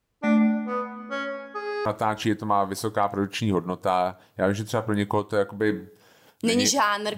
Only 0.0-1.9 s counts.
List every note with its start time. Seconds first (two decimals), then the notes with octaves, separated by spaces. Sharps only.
0.23 A3 D4
0.67 B3
1.11 C#4
1.55 G#4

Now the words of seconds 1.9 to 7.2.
natáčí, to má vysoká produkční hodnota, já vím, že třeba pro někoho to je jakoby Není, není žánr,